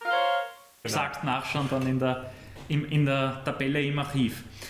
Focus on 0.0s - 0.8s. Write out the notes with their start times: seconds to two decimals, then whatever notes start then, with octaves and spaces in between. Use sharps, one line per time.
0.01 A#4
0.05 F5
0.09 C5
0.13 C#5